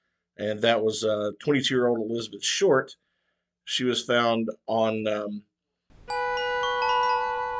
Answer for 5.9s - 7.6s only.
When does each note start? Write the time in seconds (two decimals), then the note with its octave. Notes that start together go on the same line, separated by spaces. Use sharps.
6.10 B4 G#5
6.37 B5
6.63 C#6
6.82 A5
6.89 B5
7.03 B5
7.09 A5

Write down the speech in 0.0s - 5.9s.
And that was 22 uh, year old Elizabeth Short. She was found on um,